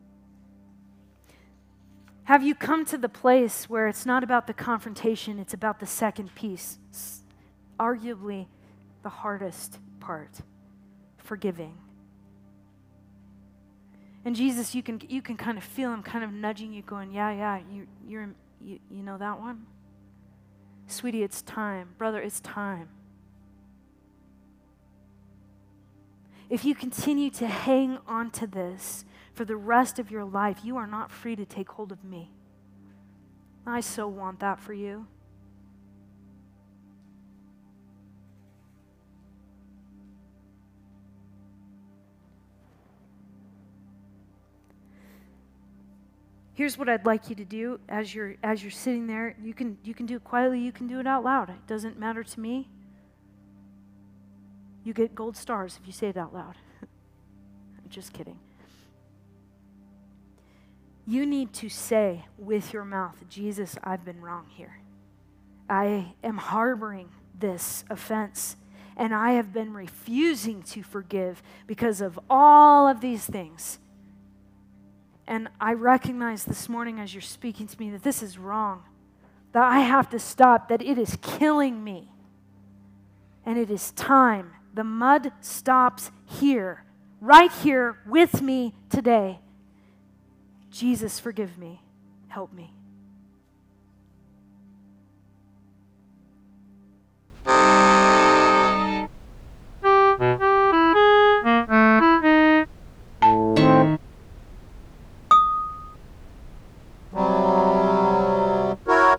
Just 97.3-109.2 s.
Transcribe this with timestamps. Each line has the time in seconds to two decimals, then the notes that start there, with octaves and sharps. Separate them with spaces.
97.48 C3 G3 D#4 A4 D#6
99.84 G4
100.20 B2
100.41 G4
100.72 E4
100.94 G#4
101.43 A#3
101.69 A3
102.00 E4
102.22 D#4
103.22 A2 A5
103.56 D#3 C4 E5 C#6
105.31 D#6
107.14 C3 F#3 G3
108.88 E4 F#4 A#4 C#5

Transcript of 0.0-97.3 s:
Have you come to the place where it's not about the confrontation, it's about the second piece? Arguably the hardest part forgiving. And Jesus, you can, you can kind of feel him kind of nudging you, going, Yeah, yeah, you, you're, you, you know that one? Sweetie, it's time. Brother, it's time. If you continue to hang on to this for the rest of your life, you are not free to take hold of me. I so want that for you. here's what I'd like you to do as you're as you're sitting there. You can you can do it quietly, you can do it out loud. It doesn't matter to me. You get gold stars if you say it out loud. I'm just kidding. You need to say with your mouth, Jesus, I've been wrong here. I am harboring this offense, and I have been refusing to forgive because of all of these things. And I recognize this morning as you're speaking to me that this is wrong, that I have to stop, that it is killing me. And it is time. The mud stops here, right here with me today. Jesus, forgive me. Help me.